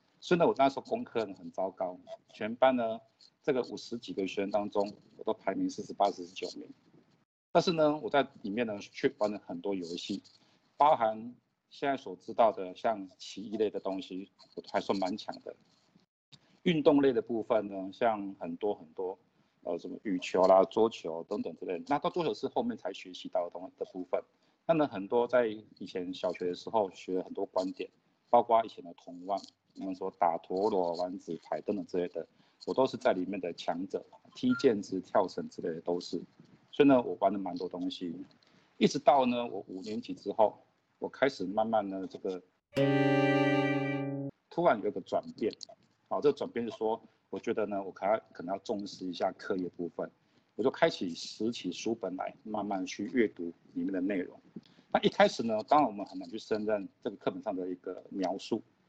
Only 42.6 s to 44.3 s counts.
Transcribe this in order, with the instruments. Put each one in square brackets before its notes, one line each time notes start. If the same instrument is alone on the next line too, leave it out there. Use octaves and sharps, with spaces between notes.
[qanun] C#3 [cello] D4 G4